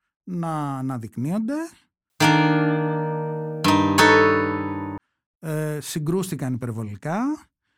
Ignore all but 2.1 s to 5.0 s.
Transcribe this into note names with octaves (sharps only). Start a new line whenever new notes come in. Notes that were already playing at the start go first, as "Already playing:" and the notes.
D#3 A#3 D4
G2 D#4
D#4 A4 B4 C#5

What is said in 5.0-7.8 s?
ε, συγκρούστηκαν υπερβολικά,